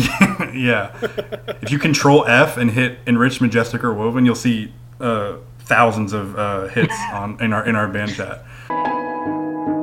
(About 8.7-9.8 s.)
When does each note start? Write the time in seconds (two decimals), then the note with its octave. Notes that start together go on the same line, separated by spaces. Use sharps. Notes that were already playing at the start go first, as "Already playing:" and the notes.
Already playing: D#3 B3 G#5 B5
8.85 B3 G#5
9.25 D#3
9.66 D#3